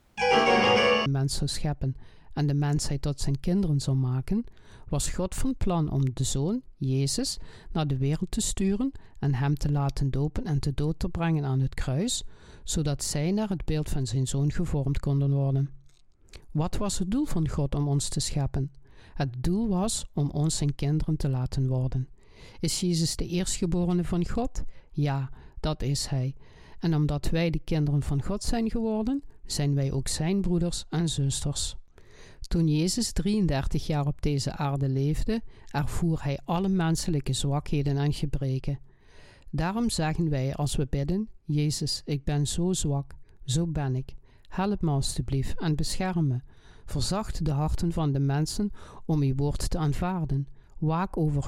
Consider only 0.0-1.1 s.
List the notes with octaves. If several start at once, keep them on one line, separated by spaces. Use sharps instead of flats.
B4 G5 G#5
A3 A#3 D4 E4 G4 A#4
C#2 C#3 A#3 F#4 C#5
A#1 B3 C#4 G#4 A#5
A3 B4 C#5 D5